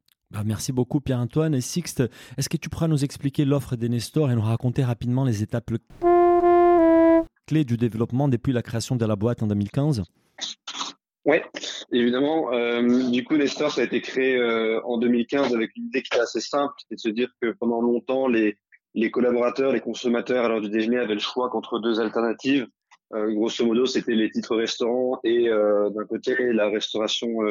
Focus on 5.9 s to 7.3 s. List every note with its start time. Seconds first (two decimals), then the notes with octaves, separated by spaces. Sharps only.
6.04 F4
6.41 F4
6.78 E4